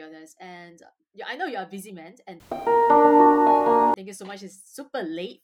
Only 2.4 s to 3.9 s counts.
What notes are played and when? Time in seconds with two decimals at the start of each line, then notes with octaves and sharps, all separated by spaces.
2.51 G5
2.66 A#4
2.90 D4
3.04 D4
3.19 F#4
3.46 G#5
3.66 A#3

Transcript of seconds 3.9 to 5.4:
thank you so much. It's super late